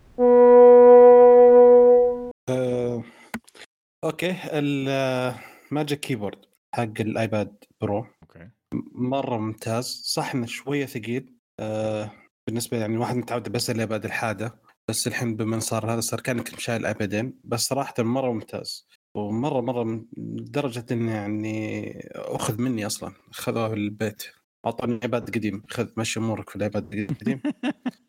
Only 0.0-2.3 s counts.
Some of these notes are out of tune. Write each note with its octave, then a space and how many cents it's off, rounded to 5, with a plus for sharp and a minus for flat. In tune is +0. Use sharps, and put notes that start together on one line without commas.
B3 -15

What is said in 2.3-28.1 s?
آه... أوكي ال Magic Keyboard حق ال iPad Pro okay. مرة ممتاز. صح إنه شوية ثقيل. آه... بالنسبة يعني الواحد متعود بس الايباد الحادة. بس الحين بمن صار هذا صار كأنك شايل ايبادين بس صراحة مرة ممتاز. ومرة مرة لدرجه إنه يعني أخذ مني أصلا. خذوه البيت. اعطاني إيباد قديم. خذ مشي أمورك في الإيباد القديم.